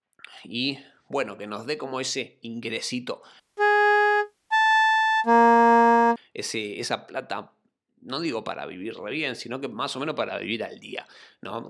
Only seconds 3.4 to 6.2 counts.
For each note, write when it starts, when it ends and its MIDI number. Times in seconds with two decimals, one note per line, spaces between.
3.59 4.20 68
4.52 5.20 81
5.26 6.11 58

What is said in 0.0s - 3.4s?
y bueno, que nos dé como ese ingresito,